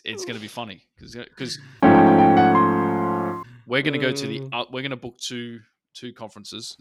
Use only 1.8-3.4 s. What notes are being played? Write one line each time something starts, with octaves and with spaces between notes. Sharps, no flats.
G#2 F3 A3 C#4 G5
G5
G5
G5
F#5
C6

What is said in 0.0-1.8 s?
it's going to be funny because because